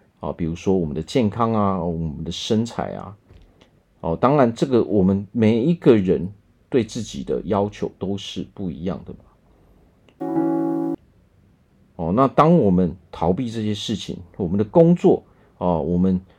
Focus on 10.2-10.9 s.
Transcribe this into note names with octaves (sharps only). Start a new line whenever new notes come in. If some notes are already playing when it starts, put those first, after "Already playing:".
Already playing: E3 C#4 F#4
E4
E3 C#4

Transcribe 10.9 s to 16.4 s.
哦，那当我们逃避这些事情，我们的工作啊，我们